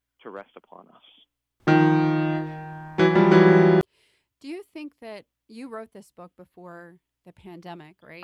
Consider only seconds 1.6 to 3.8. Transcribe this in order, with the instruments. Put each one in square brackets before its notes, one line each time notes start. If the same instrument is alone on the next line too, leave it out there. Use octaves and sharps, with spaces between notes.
[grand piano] D#3 F3
E3 F#3
F3 G3
E3 F#3